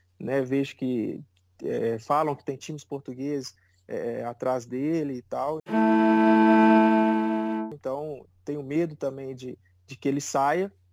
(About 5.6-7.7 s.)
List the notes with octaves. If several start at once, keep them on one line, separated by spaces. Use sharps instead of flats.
A3 E4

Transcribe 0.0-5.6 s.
Né? Vejo que é, falam que tem times portugueses é, atrás dele e tal.